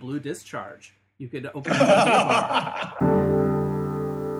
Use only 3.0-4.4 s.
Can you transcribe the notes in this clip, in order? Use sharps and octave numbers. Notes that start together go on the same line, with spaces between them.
F2 D3 G3 D4